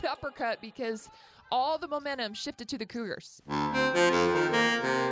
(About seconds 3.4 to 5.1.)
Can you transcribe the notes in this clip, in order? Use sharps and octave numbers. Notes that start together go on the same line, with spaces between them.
D2
C4
F3
F2
D#3
A#3
C3